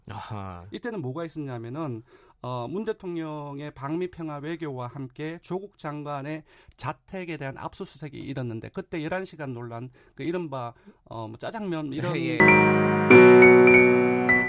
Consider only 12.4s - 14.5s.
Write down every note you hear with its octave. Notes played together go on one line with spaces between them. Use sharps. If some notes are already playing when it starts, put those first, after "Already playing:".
Already playing: G#2 D#3 F#3 B6
D7
B2 F#3 D7
C#7
D7
C#7
B6